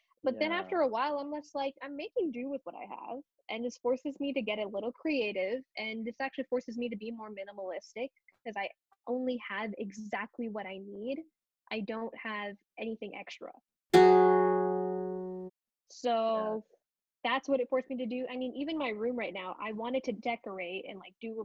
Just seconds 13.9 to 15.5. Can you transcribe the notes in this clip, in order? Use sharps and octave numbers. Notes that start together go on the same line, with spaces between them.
F#3 F#4 G#4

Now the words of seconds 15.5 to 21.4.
So yeah. That's what it forced me to do. I mean, even my room right now, I wanted to decorate and like do a